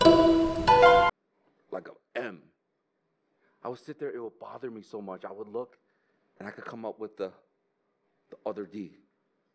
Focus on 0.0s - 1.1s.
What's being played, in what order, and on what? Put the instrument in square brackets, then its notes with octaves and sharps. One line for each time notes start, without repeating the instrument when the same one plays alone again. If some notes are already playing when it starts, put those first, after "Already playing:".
[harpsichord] E4 B4
[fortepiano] B4 [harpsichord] A5
[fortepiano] F5 C6